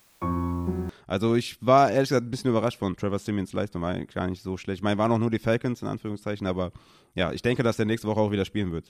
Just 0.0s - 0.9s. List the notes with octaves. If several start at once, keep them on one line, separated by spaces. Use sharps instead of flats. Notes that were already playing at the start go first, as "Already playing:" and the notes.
F2 C#6
F#3